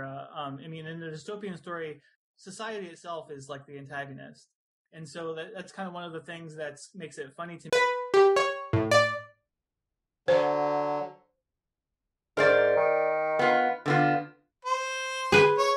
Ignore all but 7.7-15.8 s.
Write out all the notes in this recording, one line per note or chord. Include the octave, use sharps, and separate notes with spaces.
B4
G4
C#5
A2
D5
D3 F#3 C5
G#2 A#4 C5 D5
D#3
B3 F4
D3 B3 F4
C5
G#4 B4
C#5